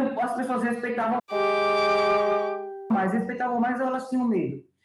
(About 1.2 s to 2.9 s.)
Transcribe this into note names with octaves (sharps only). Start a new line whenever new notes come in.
G#3 G4 D6